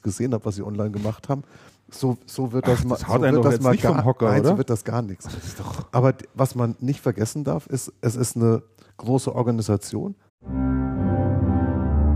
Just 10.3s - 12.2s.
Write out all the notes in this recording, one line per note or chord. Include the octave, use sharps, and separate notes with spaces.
C2 C3 G3
G1 F2 C3 G3
E2 C3 G3
D2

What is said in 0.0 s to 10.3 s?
gesehen habe, was sie online gemacht haben, so, so wird das Ach, mal, das haut so wird das mal gar, Hocker, nein, so wird das gar nichts. Aber was man nicht vergessen darf, ist, es ist eine große Organisation,